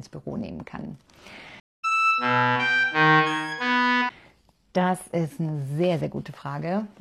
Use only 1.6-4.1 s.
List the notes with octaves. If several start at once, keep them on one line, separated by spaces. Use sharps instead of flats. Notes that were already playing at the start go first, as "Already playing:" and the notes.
E6
B2
G5
D#3
G#6
B3